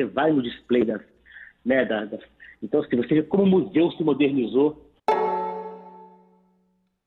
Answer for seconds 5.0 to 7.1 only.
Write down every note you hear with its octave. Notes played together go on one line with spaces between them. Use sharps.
F#3 A4